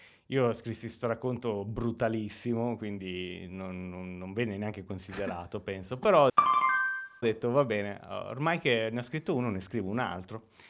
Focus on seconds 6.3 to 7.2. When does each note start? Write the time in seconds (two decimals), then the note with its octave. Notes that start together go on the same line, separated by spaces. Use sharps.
6.38 D6
6.46 C6
6.54 D6
6.61 C6
6.69 G6